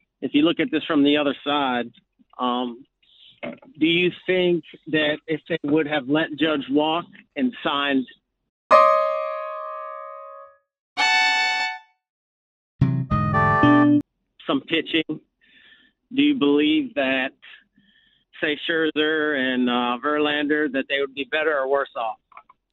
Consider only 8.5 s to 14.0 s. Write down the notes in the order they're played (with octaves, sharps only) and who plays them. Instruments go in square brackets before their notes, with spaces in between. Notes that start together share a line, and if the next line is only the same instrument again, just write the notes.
[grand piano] C#5 D#5 C6 D6 D#6
[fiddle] F#5 A5
[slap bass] C3 E3 F#3
[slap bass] E1 G#2 D3 [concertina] D#5
[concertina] A3 G4 D5
[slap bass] B2 [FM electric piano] D4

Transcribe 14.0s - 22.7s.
some pitching, do you believe that say Scherzer and uh, Verlander, that they would be better or worse off?